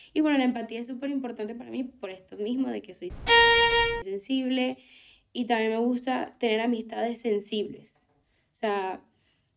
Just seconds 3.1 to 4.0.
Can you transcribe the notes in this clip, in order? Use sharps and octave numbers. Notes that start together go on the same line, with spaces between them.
A#4